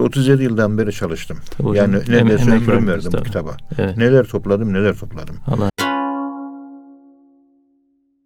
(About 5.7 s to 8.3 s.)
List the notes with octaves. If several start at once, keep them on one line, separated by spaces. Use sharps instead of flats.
C#4 F4 B4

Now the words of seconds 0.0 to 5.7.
37 yıldan beri çalıştım. Tabii hocam. yani Em- neredeyse emek ömrüm verdim bu kitaba. Evet. Neler topladım, neler topladım. Allah